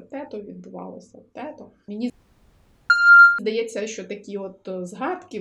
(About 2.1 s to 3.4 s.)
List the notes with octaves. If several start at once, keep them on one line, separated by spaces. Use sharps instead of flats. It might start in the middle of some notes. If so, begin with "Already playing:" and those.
F6